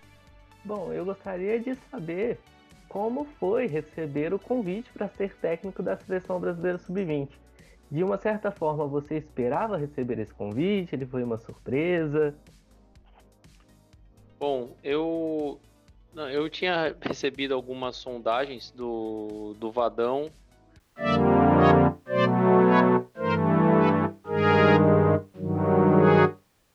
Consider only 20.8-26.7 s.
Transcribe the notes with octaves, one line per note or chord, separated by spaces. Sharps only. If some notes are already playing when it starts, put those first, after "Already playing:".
F2 D3 G3 A#3 D5 E5
C#5 D#5
B2 F#3 A3 C5 D5
B4 C#5
G2 E3 A3 A#4 C5
A4 B4
G2 D#3 G#3 G#4 A#4
G2 D#3 F#3
F#4 G#4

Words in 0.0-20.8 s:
Bom, eu gostaria de saber como foi receber o convite para ser técnico da seleção brasileira sub-20. De uma certa forma, você esperava receber esse convite? Ele foi uma surpresa? Bom, eu eu tinha recebido algumas sondagens do, do Vadão,